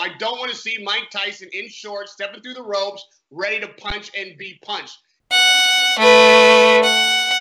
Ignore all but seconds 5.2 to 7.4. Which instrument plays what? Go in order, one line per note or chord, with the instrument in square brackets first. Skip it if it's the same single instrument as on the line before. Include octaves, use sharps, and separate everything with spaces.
[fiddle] F#5
A3 B4
F#5